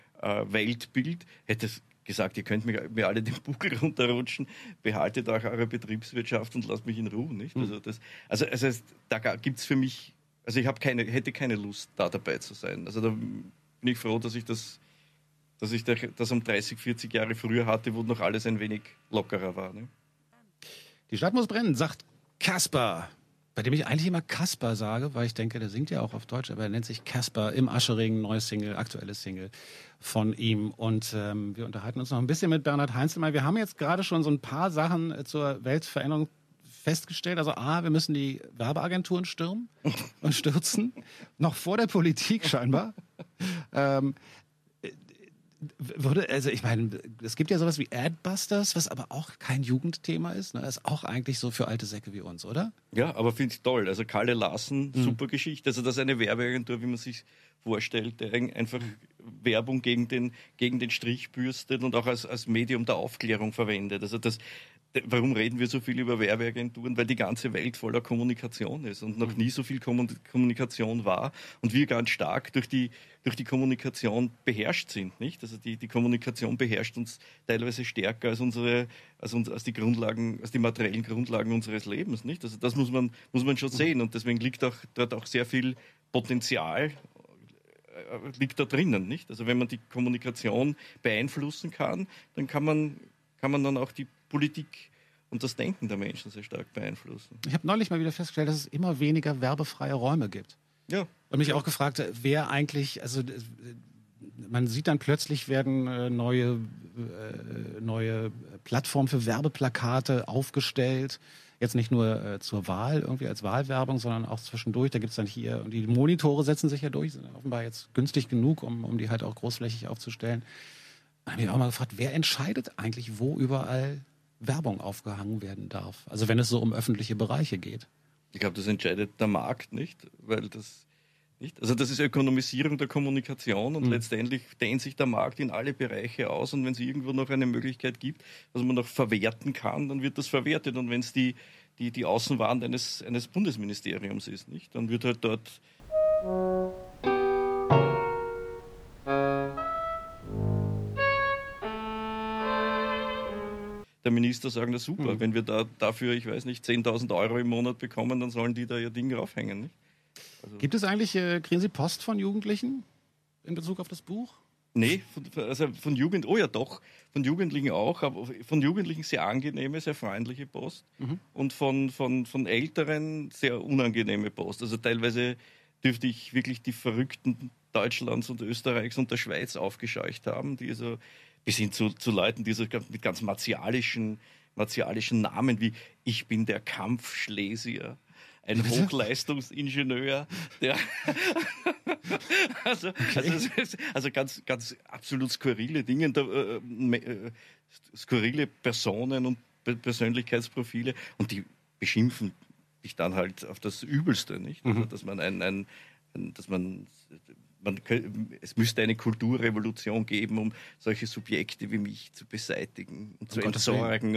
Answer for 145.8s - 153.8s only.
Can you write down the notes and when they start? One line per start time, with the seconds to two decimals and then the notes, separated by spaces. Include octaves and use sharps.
145.92 D#5
146.24 F#3
147.04 B3 G4
147.70 A#2 C#3 E3 F#4 A#4
149.08 C#3
149.57 E5
150.24 G#1
150.98 C#5
151.62 A3
152.39 C5 D5
153.28 G#3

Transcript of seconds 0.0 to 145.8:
äh, Weltbild hätte es gesagt, ihr könnt mir, mir alle den Buckel runterrutschen, behaltet auch eure Betriebswirtschaft und lasst mich in Ruhe, nicht? Also das, also, also es, da ga- gibt's für mich, also ich habe keine, hätte keine Lust, da dabei zu sein. Also da bin ich froh, dass ich das, dass ich das um 30, 40 Jahre früher hatte, wo noch alles ein wenig lockerer war. Ne? Die Stadt muss brennen, sagt Kasper. Bei dem ich eigentlich immer Kasper sage, weil ich denke, der singt ja auch auf Deutsch, aber er nennt sich Kasper im Aschering, neues Single, aktuelles Single von ihm. Und ähm, wir unterhalten uns noch ein bisschen mit Bernhard Heinzelmann. Wir haben jetzt gerade schon so ein paar Sachen äh, zur Weltveränderung festgestellt. Also A, wir müssen die Werbeagenturen stürmen und stürzen. noch vor der Politik scheinbar. Ähm, würde, also ich meine, es gibt ja sowas wie Adbusters, was aber auch kein Jugendthema ist. Ne? Das ist auch eigentlich so für alte Säcke wie uns, oder? Ja, aber finde ich toll. Also Kalle Larsen, mhm. super Geschichte. Also das ist eine Werbeagentur, wie man sich vorstellt, der einfach Werbung gegen den, gegen den Strich bürstet und auch als, als Medium der Aufklärung verwendet. Also das, Warum reden wir so viel über Werbeagenturen? Weil die ganze Welt voller Kommunikation ist und noch nie so viel Kommunikation war und wir ganz stark durch die, durch die Kommunikation beherrscht sind, nicht? Also die, die Kommunikation beherrscht uns teilweise stärker als unsere, als, uns, als die Grundlagen, als die materiellen Grundlagen unseres Lebens, nicht? Also das muss man, muss man schon sehen und deswegen liegt auch dort auch sehr viel Potenzial äh, liegt da drinnen, nicht? Also wenn man die Kommunikation beeinflussen kann, dann kann man, kann man dann auch die Politik und das Denken der Menschen sehr stark beeinflussen. Ich habe neulich mal wieder festgestellt, dass es immer weniger werbefreie Räume gibt. Ja. Und mich auch gefragt, wer eigentlich, also man sieht dann plötzlich werden äh, neue äh, neue Plattformen für Werbeplakate aufgestellt. Jetzt nicht nur äh, zur Wahl irgendwie als Wahlwerbung, sondern auch zwischendurch. Da gibt's dann hier und die Monitore setzen sich ja durch, sind offenbar jetzt günstig genug, um, um die halt auch großflächig aufzustellen. Da habe ich auch mal gefragt, wer entscheidet eigentlich, wo überall Werbung aufgehangen werden darf. Also wenn es so um öffentliche Bereiche geht. Ich glaube, das entscheidet der Markt nicht, weil das nicht. Also das ist Ökonomisierung der Kommunikation und mhm. letztendlich dehnt sich der Markt in alle Bereiche aus und wenn es irgendwo noch eine Möglichkeit gibt, was man noch verwerten kann, dann wird das verwertet und wenn es die, die, die Außenwand eines, eines Bundesministeriums ist, nicht, dann wird halt dort